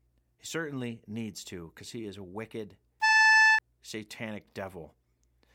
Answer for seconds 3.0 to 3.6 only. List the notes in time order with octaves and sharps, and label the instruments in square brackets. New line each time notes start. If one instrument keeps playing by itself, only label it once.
[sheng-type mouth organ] A5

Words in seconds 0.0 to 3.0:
He certainly needs to because he is a wicked